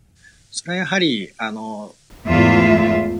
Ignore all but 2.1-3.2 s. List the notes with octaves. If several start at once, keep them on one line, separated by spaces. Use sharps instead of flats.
E2 G#2 A3 F4 E5